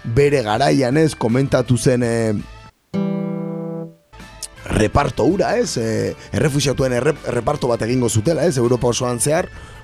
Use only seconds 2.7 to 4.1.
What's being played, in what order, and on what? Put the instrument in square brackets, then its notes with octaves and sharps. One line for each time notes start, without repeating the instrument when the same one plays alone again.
[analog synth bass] E3 [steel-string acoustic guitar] G3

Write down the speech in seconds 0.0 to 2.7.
bere garaian ez, komentatu zen e,